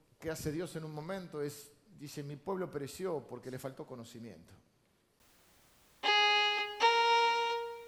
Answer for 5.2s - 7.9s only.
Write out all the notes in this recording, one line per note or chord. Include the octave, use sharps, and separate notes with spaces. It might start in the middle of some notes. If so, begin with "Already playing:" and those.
G#4
A#4